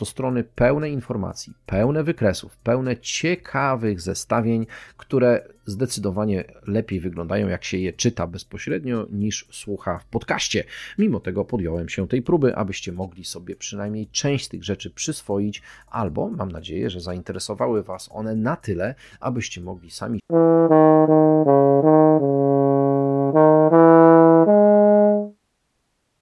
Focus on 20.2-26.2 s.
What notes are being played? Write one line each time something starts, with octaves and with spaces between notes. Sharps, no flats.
E3
D#3
D#3
C#3
D#3
C#3
D#3
E3
G#3